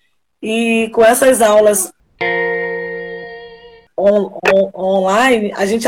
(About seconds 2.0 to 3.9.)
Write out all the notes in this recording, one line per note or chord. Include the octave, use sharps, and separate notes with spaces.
F3 A#4 A#6 C7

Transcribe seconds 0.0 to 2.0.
E com essas aulas